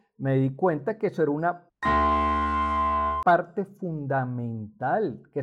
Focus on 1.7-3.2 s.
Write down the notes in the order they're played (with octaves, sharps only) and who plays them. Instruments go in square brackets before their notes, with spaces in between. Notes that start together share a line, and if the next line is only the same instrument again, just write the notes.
[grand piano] D2 A#6 [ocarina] C6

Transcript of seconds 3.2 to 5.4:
parte fundamental que